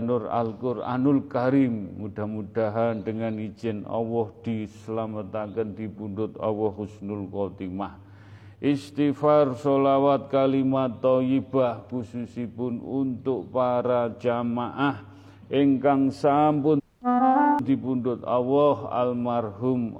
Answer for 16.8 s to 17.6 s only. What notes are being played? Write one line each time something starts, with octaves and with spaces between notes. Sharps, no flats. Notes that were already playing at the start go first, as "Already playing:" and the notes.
B3
C4
D4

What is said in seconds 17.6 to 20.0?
dipundhut Allah almarhum